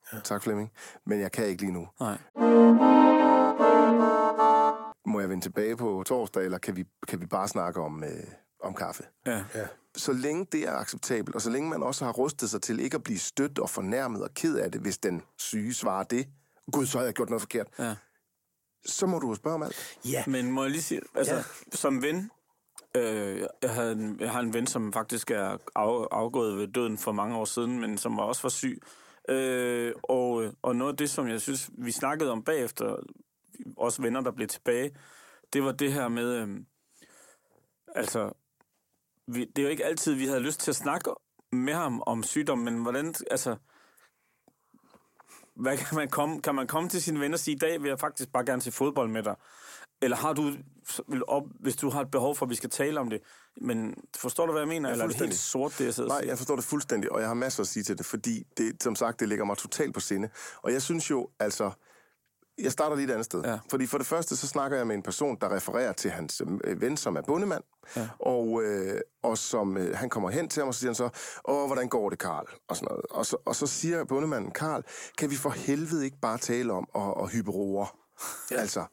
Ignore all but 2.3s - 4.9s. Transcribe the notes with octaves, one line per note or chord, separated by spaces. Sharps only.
A#3 D4 F4 C5 D#5
G3 C4 D4 D#4 A4
G3 D4 A4
A3 A#3 D4 D#4 A4
A3 D#4 A4
A3 D4 A4 D5